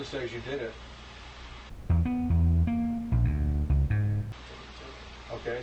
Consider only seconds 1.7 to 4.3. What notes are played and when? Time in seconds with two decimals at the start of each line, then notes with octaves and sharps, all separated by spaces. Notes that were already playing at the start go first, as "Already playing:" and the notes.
1.89 E2
2.05 B3
2.30 E2
2.67 A#3
3.12 A#1
3.25 D2
3.69 C#2
3.90 G#2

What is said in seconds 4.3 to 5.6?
Okay,